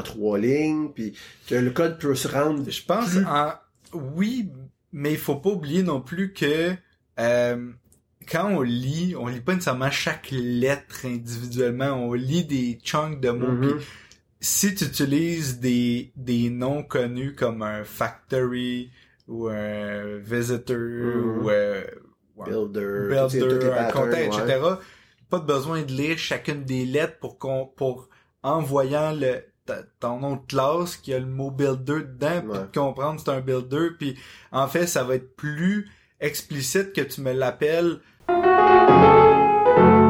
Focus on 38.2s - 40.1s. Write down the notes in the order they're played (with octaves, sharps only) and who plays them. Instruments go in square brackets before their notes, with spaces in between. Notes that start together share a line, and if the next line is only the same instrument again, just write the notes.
[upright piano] F4
F#4
G#4
F#4
F4
F2 C#3 F#3 C#4 G#4
A4
G#4
G#4
B4
F#2 C#3 F#3 A3 A4